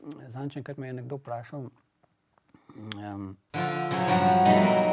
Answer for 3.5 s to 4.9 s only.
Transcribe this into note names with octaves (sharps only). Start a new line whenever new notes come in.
D3 F3 F4
C#3 F#3 C5 C#5
G2 F3 F#3 F#4
B2 F#3 G3 A3 D#4
F#3 A#3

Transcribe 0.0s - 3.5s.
zančen, kar me je nekdo vprašal, um,